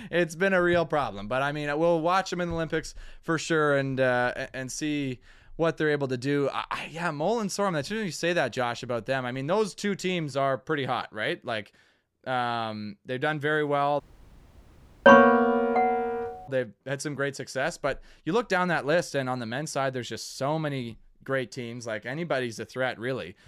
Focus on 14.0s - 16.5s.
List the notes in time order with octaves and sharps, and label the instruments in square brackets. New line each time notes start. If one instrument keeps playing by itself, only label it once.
[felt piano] A#3 B3 [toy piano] C#5 B5 C#6
[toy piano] F#5